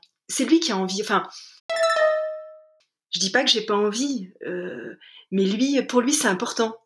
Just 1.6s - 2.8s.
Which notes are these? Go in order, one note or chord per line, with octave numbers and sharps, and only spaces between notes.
E5
A6
E6
A6
D#5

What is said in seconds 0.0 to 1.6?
C'est lui qui a envie. Enfin,